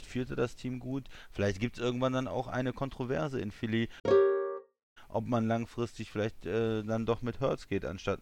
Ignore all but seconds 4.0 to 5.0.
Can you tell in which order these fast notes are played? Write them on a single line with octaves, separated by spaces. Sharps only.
A#4 C#5 G4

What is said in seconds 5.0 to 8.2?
ob man langfristig vielleicht äh, dann doch mit Hurts geht, anstatt